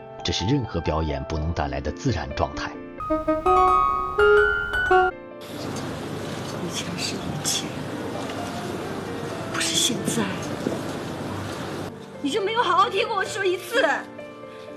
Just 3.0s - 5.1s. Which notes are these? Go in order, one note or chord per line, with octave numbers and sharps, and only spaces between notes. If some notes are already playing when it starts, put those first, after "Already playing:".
Already playing: D#6
D#4
D#4
F#4 D#6
C#6
D#6
G#4 F6
F#6
F#6
F#6
F#4 F6